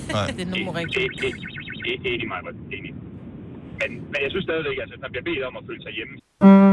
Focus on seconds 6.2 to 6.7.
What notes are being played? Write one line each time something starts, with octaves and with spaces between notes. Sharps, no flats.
G3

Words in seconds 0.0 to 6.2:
Nej. Det er nummer rigtigt. Det, det, det er enig, mig, enig. Men, men jeg synes stadigvæk, altså, hvis man bliver bedt om at føle sig hjemme,